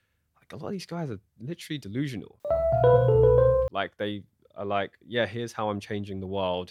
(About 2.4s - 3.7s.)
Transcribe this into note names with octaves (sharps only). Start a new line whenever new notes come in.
D5
C2 E5
B2 F5
B4
B2 C5
A4
C2
B4
C2 C5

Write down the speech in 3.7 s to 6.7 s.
Like they are like, yeah, here's how I'm changing the world.